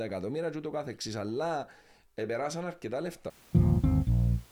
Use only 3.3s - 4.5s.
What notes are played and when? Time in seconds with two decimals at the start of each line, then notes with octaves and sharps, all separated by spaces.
3.55 G1 D#2 A#2 F3
3.84 G1 D#2 C4
4.07 A#1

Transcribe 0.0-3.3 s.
εκατομμύρια και ούτω καθεξής. Αλλά ε, περάσαν αρκετά λεφτά